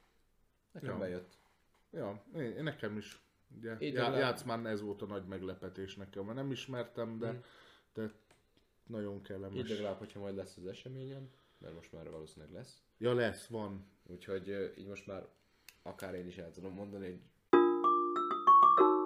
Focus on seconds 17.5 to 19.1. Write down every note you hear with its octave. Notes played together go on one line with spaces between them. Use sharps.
D4 F4 A#4 D#6
D6
E6
D#6
C#6
D6
D#4 F#4 A#4 C#5 E6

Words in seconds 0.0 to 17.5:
Nekem Ja. bejött. Ja, én, én nekem is. Ugye, já, játszmán ez volt a nagy meglepetés nekem, mert nem ismertem, de, Mm. de nagyon kellemes. Így legalább, hogyha majd lesz az eseményen, mert most már valószínűleg lesz. Ja, lesz, van. Úgyhogy így most már akár én is el tudom mondani, hogy